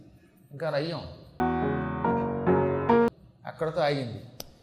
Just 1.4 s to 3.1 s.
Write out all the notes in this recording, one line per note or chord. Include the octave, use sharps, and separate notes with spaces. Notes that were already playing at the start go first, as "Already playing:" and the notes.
Already playing: E2 F#4
C#3 G#3
F#1 A#3 A#4
F#2 C#3 F#3
A#3 A#4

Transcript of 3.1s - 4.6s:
అక్కడతో ఆగింది.